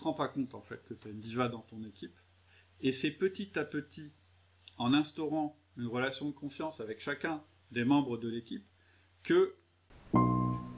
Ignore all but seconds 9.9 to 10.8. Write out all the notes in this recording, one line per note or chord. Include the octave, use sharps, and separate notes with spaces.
B1 C6